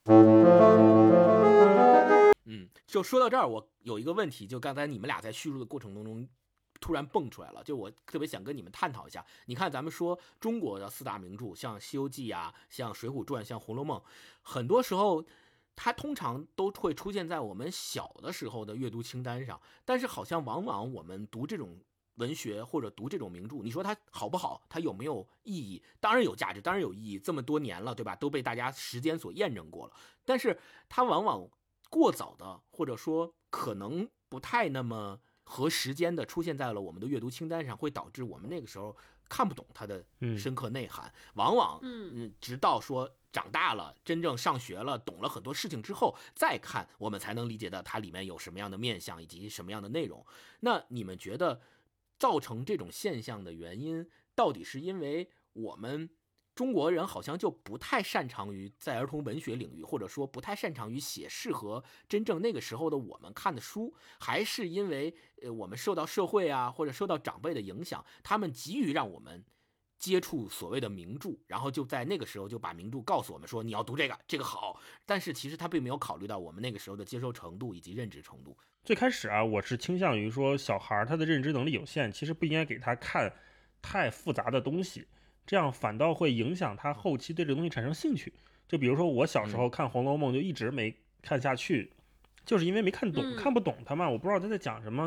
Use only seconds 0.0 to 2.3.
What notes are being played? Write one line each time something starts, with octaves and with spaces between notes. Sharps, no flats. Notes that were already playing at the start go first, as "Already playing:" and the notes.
A2
A2
F3
A3
A2
A2
F3
A3
G#4
G3
B3
D#4
G#4